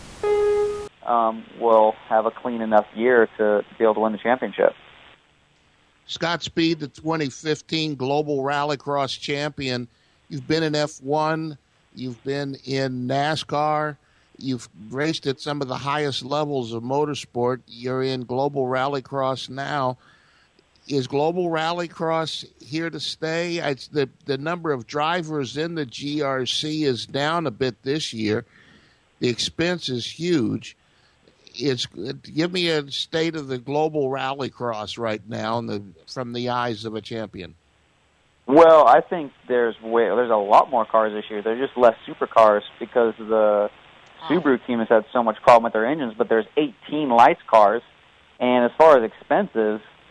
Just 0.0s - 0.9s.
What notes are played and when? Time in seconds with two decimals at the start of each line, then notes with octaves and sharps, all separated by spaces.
0.23 G#4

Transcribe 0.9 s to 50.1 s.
um, we'll have a clean enough year to, to be able to win the championship. Scott Speed, the 2015 Global Rallycross champion. You've been in F1. You've been in NASCAR. You've raced at some of the highest levels of motorsport. You're in Global Rallycross now is Global Rallycross here to stay? It's the the number of drivers in the GRC is down a bit this year. The expense is huge. It's give me a state of the Global Rallycross right now, the, from the eyes of a champion. Well, I think there's way, there's a lot more cars this year. There's just less supercars because the Subaru team has had so much problem with their engines. But there's 18 lights cars, and as far as expenses,